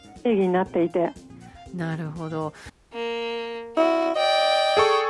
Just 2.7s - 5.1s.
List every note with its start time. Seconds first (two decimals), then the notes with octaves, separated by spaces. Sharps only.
2.93 A#3
3.77 E4 F#4
4.16 D5 D#5 G5
4.77 G#4 A4 C#6